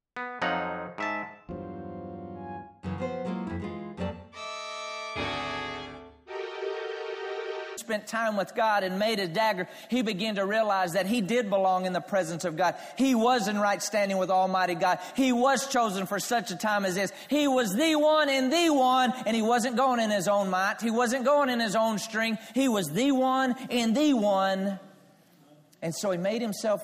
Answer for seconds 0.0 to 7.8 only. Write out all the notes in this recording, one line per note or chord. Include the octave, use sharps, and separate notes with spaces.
B3
F2 F3 F#3 D#4 F#5 A#5
G#2 E5 A5
E2 G2 F#3 F4 C5
G#5
F#2 C#3 E3
F3 B3 C5
F#3 G#3 A#3 E4 F4
F2 E4
E3 G#3 F4
F2 F#3 A3 A#3 D5 A5
A3 D#5 D6 E6
G#1 D2 F#4 G#4 A4
F#4 G4 A4 A#4 D#5 G5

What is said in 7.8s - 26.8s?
spent time with God and made a dagger, he began to realize that he did belong in the presence of God. He was in right standing with Almighty God. He was chosen for such a time as this. He was the one and the one, and he wasn't going in his own might. He wasn't going in his own strength. He was the one and the one. And so he made himself